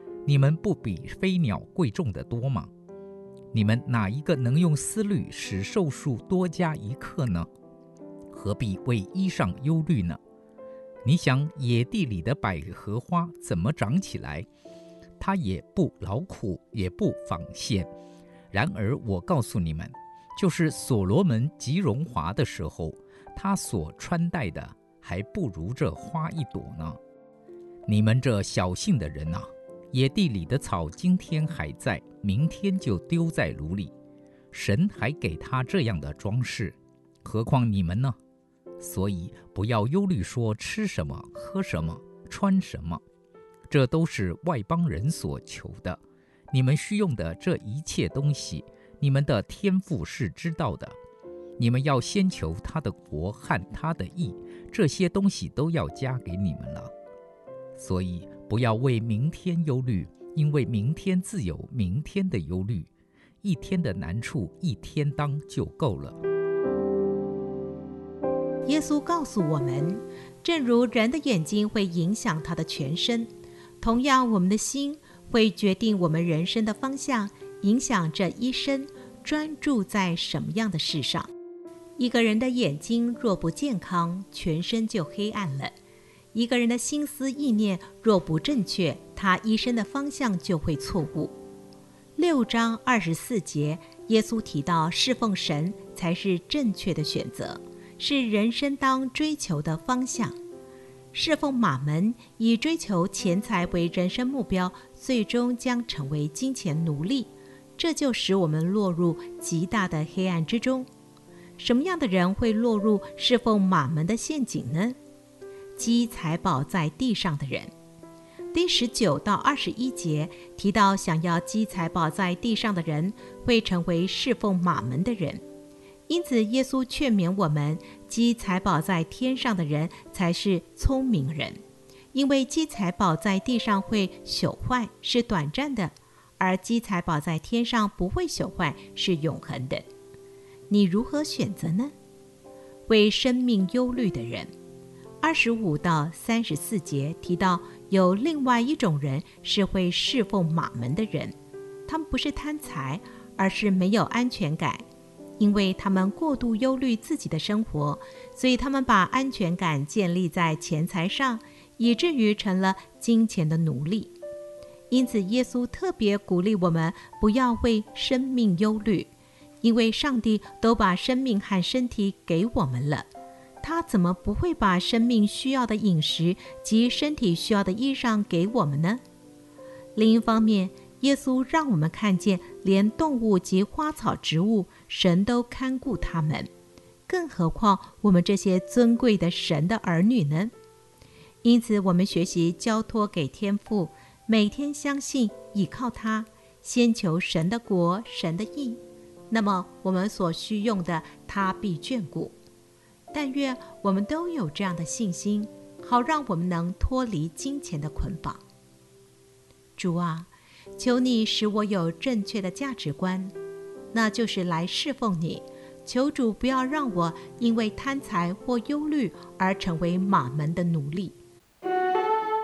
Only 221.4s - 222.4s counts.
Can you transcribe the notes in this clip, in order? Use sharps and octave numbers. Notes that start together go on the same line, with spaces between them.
F#4
A4